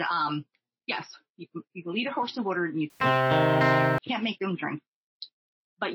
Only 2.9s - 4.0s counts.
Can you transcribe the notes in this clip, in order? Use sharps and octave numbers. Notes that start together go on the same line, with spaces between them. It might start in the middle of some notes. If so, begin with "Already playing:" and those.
C3 C4
D#3
C4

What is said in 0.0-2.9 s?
um, "Yes, you can, you can lead a horse to water, and you